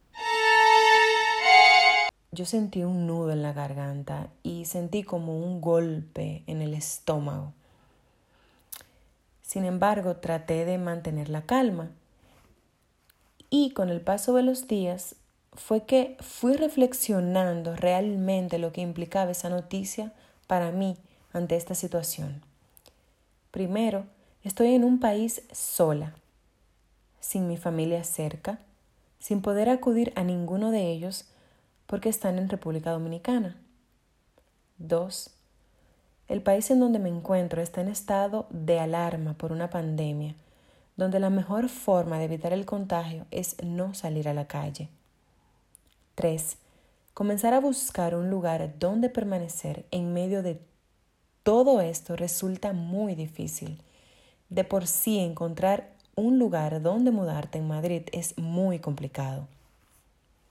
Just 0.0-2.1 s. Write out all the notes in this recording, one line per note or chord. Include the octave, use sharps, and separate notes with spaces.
A4 A5 A#5
G#4 F5 F#5 C6 C#7